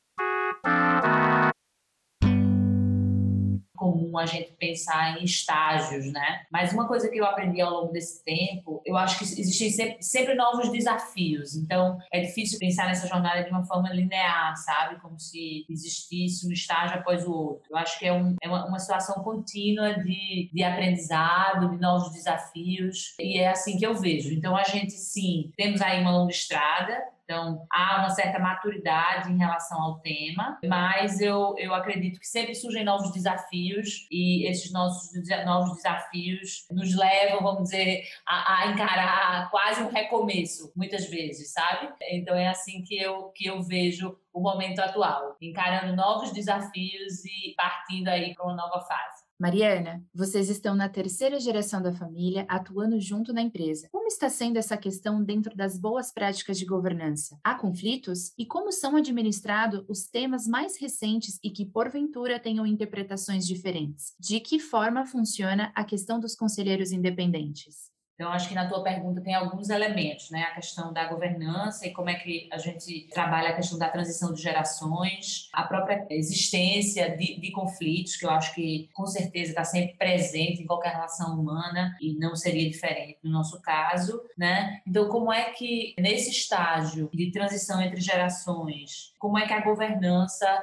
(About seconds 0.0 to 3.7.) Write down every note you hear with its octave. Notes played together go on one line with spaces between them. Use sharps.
F#4 G#4
F3 C4 D4 A4
D#3 A3 B3 F#4
G2 G3 B3